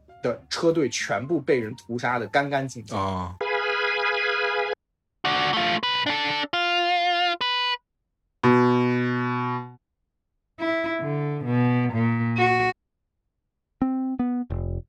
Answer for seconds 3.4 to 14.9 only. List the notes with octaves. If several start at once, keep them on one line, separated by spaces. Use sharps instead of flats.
G#4 B4 F5 G#5 B5
D4 F#4
A3 F4
B1 B4
D4 A4
F4
B4
B2
E4
D3
B2
A#2
F#4
C4
B3
F1